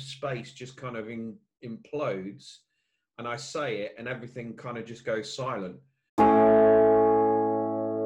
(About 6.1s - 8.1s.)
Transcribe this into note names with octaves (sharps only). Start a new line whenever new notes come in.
A2 C#4 C#5 D6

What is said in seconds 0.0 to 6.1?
space just kind of in, implodes, and I say it, and everything kind of just goes silent.